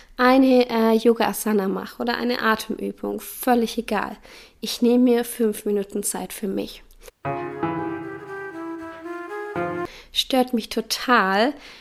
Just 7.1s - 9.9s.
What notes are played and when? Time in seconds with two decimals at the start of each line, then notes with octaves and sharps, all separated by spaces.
7.25 C#3 F4
7.50 G#4
7.63 E3
7.76 G4
8.02 G4
8.19 G#4
8.27 G4
8.53 E4
8.79 E4
9.04 F4
9.29 G#4
9.55 F3 F4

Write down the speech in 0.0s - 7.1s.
eine äh, Yoga-Asana mache oder eine Atemübung, völlig egal. Ich nehme mir fünf Minuten Zeit für mich